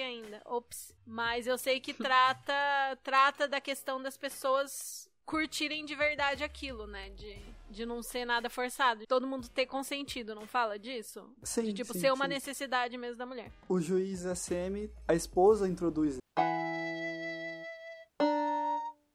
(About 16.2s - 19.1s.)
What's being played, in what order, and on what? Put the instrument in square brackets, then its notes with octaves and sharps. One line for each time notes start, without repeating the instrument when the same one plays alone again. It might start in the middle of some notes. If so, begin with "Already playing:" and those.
[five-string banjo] E3 F#5 [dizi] E5
[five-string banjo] D4 [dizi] A#5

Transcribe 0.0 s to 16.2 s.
ainda. Ops. Mas eu sei que trata trata da questão das pessoas curtirem de verdade aquilo, né? De, de não ser nada forçado. Todo mundo ter consentido, não fala disso? Sim, De, tipo, sim, ser uma sim. necessidade mesmo da mulher. o juiz SM, a esposa introduz